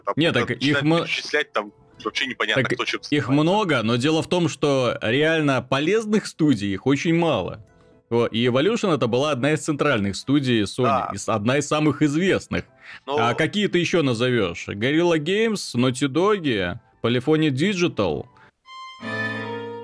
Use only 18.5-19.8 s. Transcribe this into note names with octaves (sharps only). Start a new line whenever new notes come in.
C6
A2 C4 C#4 D5 D#5 A6
A#4